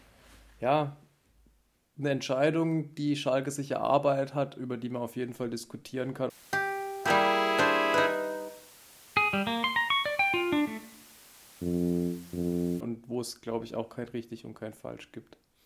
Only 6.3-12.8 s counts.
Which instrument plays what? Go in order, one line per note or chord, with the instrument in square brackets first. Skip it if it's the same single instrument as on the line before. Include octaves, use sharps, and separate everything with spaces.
[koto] G4
[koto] G3 A#3 G4 [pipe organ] E4 G#4
[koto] D4 C5
D#4 B4
[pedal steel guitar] G#4
G3
A#3
C6
A#5
C#6
D5
G5
F4
D4
A3
[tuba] F2
F2